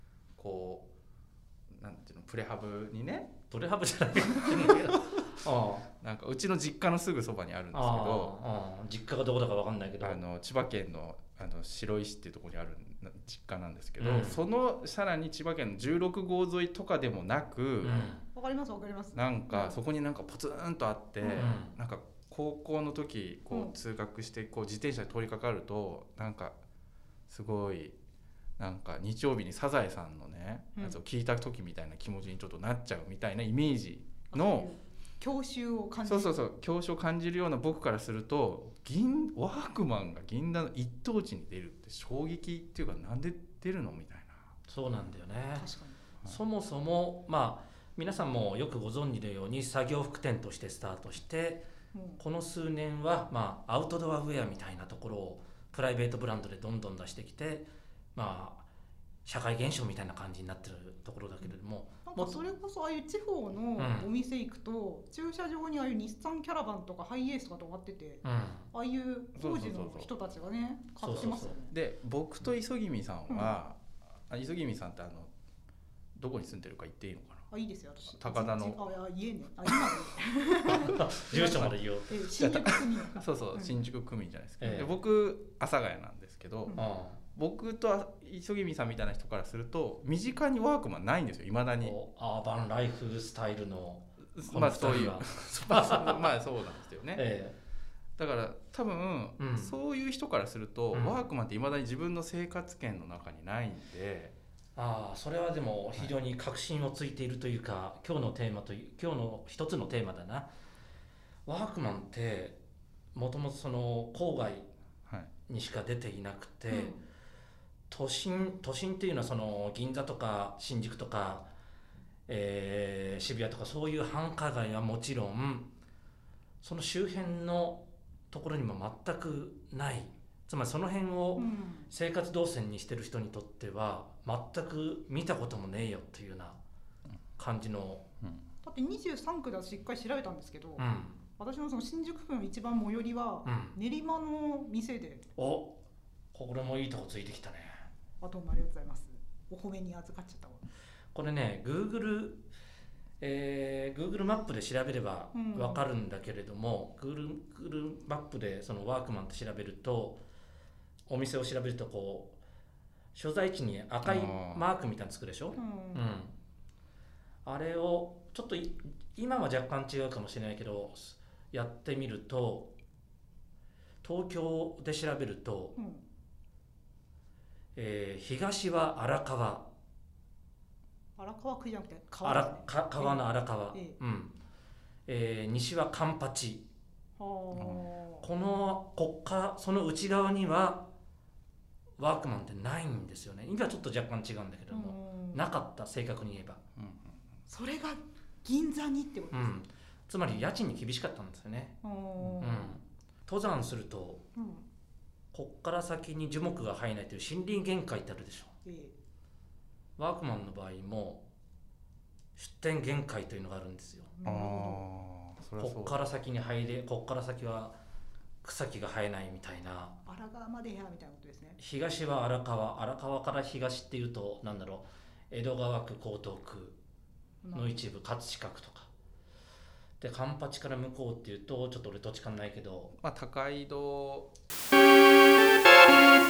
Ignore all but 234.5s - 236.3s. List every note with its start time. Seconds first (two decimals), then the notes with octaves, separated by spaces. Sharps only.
234.72 C#4 G4
235.38 G4 A4
235.65 F4 C5 C#5 G#5 A5 E6
235.88 C#4 F4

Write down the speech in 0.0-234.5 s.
こうなんていうのプレハブにねプレハブじゃない。けどあなんかうちの実家のすぐそばにあるんですけあど実家がどこだかわかんないけど。あの千葉県のあの白石っていうところにあるな実家なんですけど、うん。そのさらに千葉県の16号沿いとかでもなく、うん。わかりますわかります。なんかそこになんかポツンとあって、うん。なんか高校の時こうんう通学してこう自転車で通りかかるとなんかすごいなんか日曜日にサザエさんのねうんやつを聞いた時みたいな気持ちにちょっとなっちゃうみたいなイメージの。教習を感じる。そうそうそう教師を感じるような僕からすると銀ワークマンが銀座の一等地に出るって衝撃っていうかなんで出るのみたいなそうなんだよね確かに。そもそもまあ皆さんもよくご存知のように作業服店としてスタートしてもこの数年はまあアウトドアウェアみたいなところをプライベートブランドでどんどん出してきてまあ社会現象みたいな感じになってるところだけれどもうなんかそれこそああいう地方のうん。お店行くと、駐車場にああいう日産キャラバンとかハイエースとか止まっててうん。ああいう当時の人たちがね買ってますよね。で僕と磯君さんは、あ磯君さんってあのどこに住んでるか言っていいのかな？あいいですよ私。高田の。じあいや家ね。あ今でいい。住所まで言おう。え新宿区民そうそう、うん。新宿区民じゃないですか、ええ。で僕阿佐ヶ谷なんですけど、うん。あ僕と磯君さんみたいな人からすると身近にワークマンないんですよいまだに。アーバンライフスタイルの こまの2あそういう。まあそうまあそうなんですよね。えだから多分、うん。そういう人からすると、うん。ワークマンっていまだに自分の生活圏の中にないんでえああそれはでも非常に確信をついているというか、今日のテーマという今日の一つのテーマだな。ワークマンってもともとその郊外はいにしか出ていなくて、うん都心都心っていうのはその銀座とか新宿とか、えー渋谷とかそういう繁華街はもちろんその周辺のところにも全くないつまりその辺をうん。生活動線にしてる人にとっては全く見たこともねえよっていうような感じの、だって23区でしっかり調べたんですけど、うん。私のその新宿区の一番最寄りはうん、練馬の店でおこれもいいとこついてきたね。あどうもありがとうございます。お褒めに預かっちゃったわ。これね Google えー、Google マップで調べればうん。分かるんだけれども、Google, Google マップでそのワークマンって調べると お店を調べるとこう所在地に赤いマークみたいなのつくでしょ、うん。うん、あれをちょっとい今は若干違うかもしれないけどやってみると東京で調べると、うん。えー東は荒川。荒川区じゃなくて川ね。か川の荒川、ええ。うん。えー西はカンパチはこのこっからその内側にはワークマンってないんですよね。今はちょっと若干違うんだけあども、うん。なかった正確に言えば、それが銀座にってことですうん、つまり家賃に厳しかったんですよね、うんうん、登山するとうん。こっから先に樹木が生えないという森林限界ってあるでしょ。えワークマンの場合も出店限界というのがあるんですよ。こっから先に入れこっから先は草木が生えないみたいな。ど荒川までやみたいなことですね。東は荒川。荒川から東っていうとなんだろう。江戸川区江東区の。一部葛飾区とか。でカンパチから向こうっていうとちょっと俺土地勘ないけど。まあ高井戸